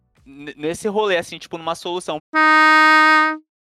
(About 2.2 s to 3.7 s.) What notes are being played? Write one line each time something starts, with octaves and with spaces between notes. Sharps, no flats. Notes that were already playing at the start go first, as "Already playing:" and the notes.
D#4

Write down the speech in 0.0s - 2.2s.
nesse rolê, assim, tipo, numa solução.